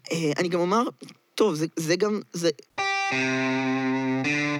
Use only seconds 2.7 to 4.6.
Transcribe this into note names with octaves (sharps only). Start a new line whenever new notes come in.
G4
C3
D3